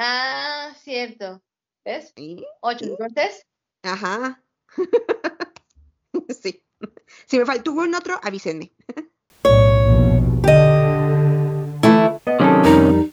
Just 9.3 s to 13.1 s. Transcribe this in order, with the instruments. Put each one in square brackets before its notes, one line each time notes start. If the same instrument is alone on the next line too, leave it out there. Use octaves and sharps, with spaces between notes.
[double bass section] B1 A2 [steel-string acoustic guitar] C#5
[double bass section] A#1 D#2 B2
[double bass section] D3 [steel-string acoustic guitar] G4 D#5
[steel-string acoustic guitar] E3 A3 E4
[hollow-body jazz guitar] B3 D#5
[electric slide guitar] C3 D#3 C#4 [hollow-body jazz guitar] F#3 A4
[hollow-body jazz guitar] F2 G3 A#4 [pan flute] D#4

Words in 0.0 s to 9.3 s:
Ah, cierto. ¿Ves? Ocho, entonces. Ajá. sí. Si me faltó un otro, avísenme.